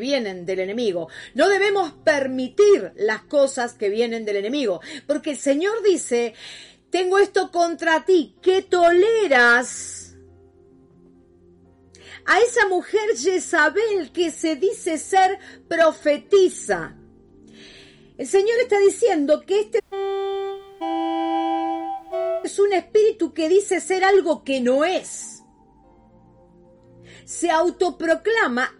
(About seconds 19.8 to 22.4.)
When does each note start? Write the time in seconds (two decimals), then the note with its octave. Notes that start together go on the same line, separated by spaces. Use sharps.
19.92 G4
20.81 E4 G5
22.12 F#4 E5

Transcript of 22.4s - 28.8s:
es un espíritu que dice ser algo que no es. Se autoproclama